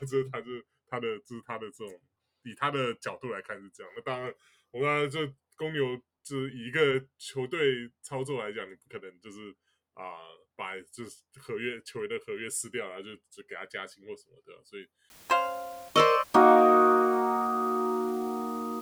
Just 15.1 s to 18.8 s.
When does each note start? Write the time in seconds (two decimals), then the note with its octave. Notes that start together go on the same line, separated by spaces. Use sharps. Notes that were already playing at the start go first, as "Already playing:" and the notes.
15.30 C#4 C5 F5
15.96 A#4 C5 D5 D#5 C#6 E6
16.34 A#3 D#4 F#4 A#4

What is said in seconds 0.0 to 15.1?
就是他就是他的就是他的这种以他的角度来看是这样。那当然，我们这公牛就是以一个球队操作来讲，你不可能就是啊、把就是合约球员的合约撕掉，然后就就给他加薪或什么的，所以。